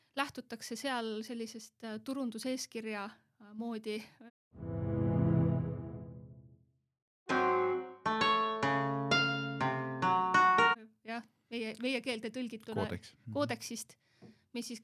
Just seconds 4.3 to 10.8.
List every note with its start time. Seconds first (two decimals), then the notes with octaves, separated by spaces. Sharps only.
4.54 A#1 E2 G#2 C3 E3 G#3
7.29 G#2 F#3 C4 F#4
8.06 A3
8.21 C#5
8.63 C#3
9.11 F5
9.61 C3
10.02 F#3
10.34 F#4
10.58 A#4